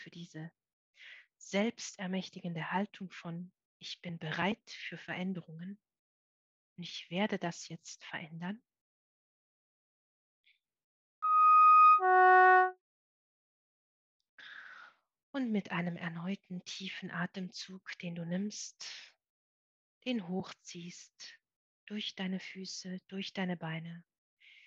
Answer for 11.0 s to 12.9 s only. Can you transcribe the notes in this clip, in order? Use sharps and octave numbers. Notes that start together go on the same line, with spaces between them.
D#6
F#4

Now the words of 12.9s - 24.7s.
Und mit einem erneuten tiefen Atemzug, den du nimmst, den hochziehst durch deine Füße, durch deine Beine,